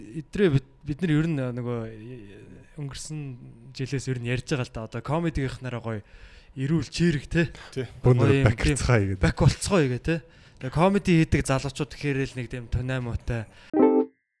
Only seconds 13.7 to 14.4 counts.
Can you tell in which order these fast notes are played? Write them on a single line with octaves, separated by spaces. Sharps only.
D#4 G4 C4 A4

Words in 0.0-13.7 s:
эдрээ бид нар ер нь нөгөө өнгөрсөн жилээс ер нь ярьж байгаа л да. Одоо комедигийнхнаараа гоё ирүүл чирэг те. Юм, бакцгаая гэдэг. Бак болцгоё гэ те. Тэгээ комеди хийдэг залуучууд гэхээр л нэг тийм муутай